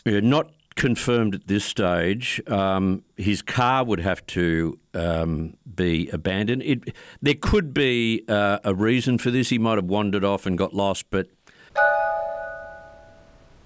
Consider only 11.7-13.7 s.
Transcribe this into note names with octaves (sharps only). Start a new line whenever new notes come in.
C#5 D5 E5 G#5 D#6 F#6